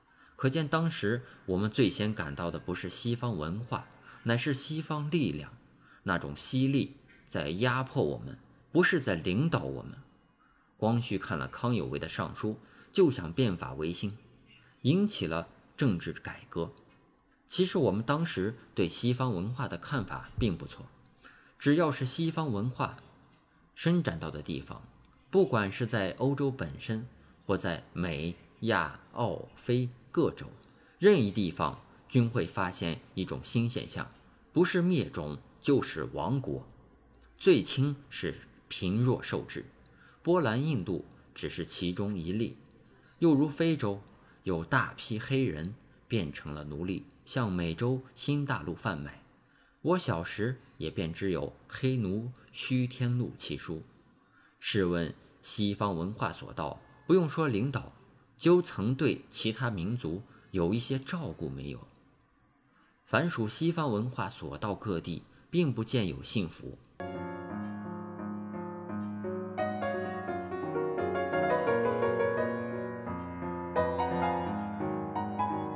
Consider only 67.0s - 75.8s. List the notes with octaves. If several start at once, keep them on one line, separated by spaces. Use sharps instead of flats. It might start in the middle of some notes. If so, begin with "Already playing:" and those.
Already playing: F#2 F3 C#5 F5
F3
G#2
F3
G#2
F3
G#2
F#3
G#2 D#5 F#5
C#5 F5
F#3
F#4
F#2 F4
F#4
D#3 F#3
F#4 A#4
F#2 F4 G#4
C#5 F5
D#3 F#3 C#5 F5
F5
B4 D#5
A#2 A#4 C#5
G#4 B4
F#3 A#4 C#5
A#4 C#5
A#2 B4 D#5
F#3
F2
F3
F2 B4 D#5
F#5 A#5
F3
F5 G#5
G#2
D#3 F#3
G#2 F#5 A#5
G#5 B5
D#3 F#3